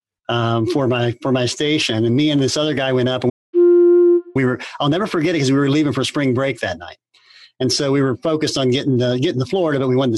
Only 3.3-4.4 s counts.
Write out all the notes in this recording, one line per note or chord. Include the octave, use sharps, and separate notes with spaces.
F4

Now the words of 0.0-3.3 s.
Um, for my for my station, and me and this other guy went up, and